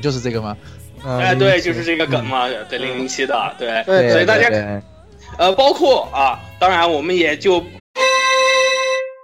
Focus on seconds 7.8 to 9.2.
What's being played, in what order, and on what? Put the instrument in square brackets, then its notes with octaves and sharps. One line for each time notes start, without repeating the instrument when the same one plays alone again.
[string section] C5 B6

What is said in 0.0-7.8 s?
就是这个吗？哎，对，就是这个梗嘛，对零零七的，对，对所以大家呃，包括啊，当然我们也就